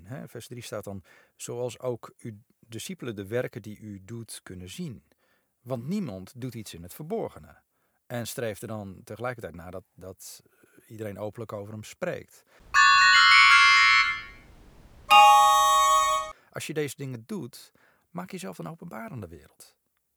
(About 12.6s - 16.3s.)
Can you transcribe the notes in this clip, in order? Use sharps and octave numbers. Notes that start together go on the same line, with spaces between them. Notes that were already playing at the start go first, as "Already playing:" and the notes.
C#6 D6 F#6 G#6 A6
F#6 A#6
E6 F6 C7 F#7
C#7 D7
F6 G#6 C7 E7
A#6
D#5 G#5 C#6 D#6 F7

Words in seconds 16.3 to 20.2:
Als je deze dingen doet, maak jezelf dan openbaar aan de wereld.